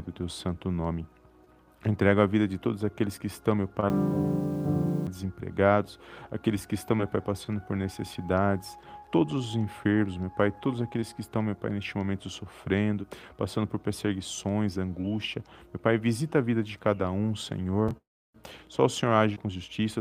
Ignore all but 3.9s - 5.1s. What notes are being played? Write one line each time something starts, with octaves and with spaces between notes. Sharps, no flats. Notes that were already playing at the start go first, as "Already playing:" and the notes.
Already playing: F2 D3 G3
F2 D3
F2 D3